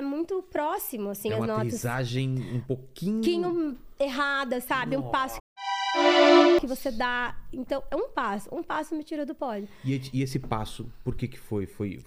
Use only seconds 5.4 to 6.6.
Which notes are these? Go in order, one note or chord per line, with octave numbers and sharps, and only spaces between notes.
G5 B5
D4 F4 D5 E5 F#5 B5